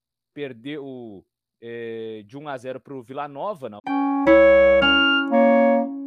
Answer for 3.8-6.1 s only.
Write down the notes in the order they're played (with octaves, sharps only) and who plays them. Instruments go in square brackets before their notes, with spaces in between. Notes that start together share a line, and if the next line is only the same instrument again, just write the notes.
[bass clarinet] C#4 [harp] G5
[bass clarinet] C2 [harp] E4 [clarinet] C#5
[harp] C#4 [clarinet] F6
[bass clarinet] A#3 [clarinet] C#5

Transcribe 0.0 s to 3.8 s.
Perdeu é, de 1 a 0 para o Vila Nova na